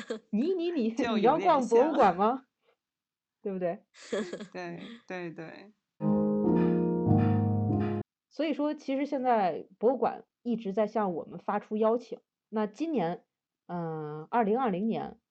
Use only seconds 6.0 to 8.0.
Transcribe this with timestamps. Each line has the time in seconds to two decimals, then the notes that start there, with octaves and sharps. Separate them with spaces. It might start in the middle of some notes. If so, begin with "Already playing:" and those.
Already playing: D#3 G#3 D#4 C5
6.44 F3 A#3 D#4 A#4
7.06 G#2 D#3 A#3
7.68 G#2 G#3 F4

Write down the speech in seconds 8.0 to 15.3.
所以说，其实现在博物馆一直在向我们发出邀请。那今年，嗯，二零二零年。